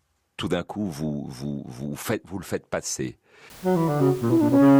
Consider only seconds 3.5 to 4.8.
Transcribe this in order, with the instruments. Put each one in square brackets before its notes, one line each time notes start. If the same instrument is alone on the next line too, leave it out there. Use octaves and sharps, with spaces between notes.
[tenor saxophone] F#3
E3
D3
[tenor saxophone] C#3 [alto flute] F#4
[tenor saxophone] A#2
[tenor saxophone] B2 [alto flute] E4
[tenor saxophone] A#2 [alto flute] D4
[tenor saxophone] B2 [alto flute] C#4
[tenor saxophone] C#3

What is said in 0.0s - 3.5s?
tout d'un coup, vous, vous, vous faites, vous le faites passer.